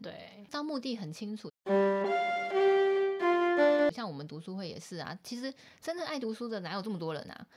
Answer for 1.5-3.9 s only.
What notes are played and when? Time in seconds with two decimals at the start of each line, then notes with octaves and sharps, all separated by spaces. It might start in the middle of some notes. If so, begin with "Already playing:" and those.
1.68 G3
2.08 F5
2.54 G4
3.21 F4
3.58 D4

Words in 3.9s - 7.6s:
像我们读书会也是啊，其实真正爱读书的哪有这么多人啊？